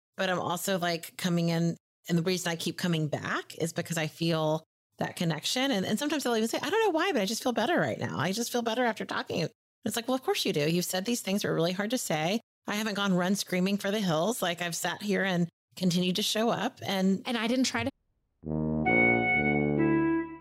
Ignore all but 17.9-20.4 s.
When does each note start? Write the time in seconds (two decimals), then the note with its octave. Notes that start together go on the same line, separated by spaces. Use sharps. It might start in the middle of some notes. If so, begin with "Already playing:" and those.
18.44 D#2
18.85 A#1 F#5
19.35 D2
19.77 E4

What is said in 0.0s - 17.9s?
but I'm also like coming in. And the reason I keep coming back is because I feel that connection. And, and sometimes they'll even say, I don't know why, but I just feel better right now. I just feel better after talking. It's like, well, of course you do. You've said these things are really hard to say. I haven't gone run screaming for the hills. Like I've sat here and continue to show up and And I didn't try to